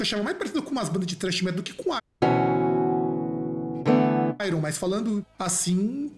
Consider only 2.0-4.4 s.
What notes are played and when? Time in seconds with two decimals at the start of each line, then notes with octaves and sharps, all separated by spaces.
2.22 D2 B2 E3 C#4 F#4
3.85 D3 E3 A3 B3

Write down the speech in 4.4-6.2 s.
Iron. Mas falando assim,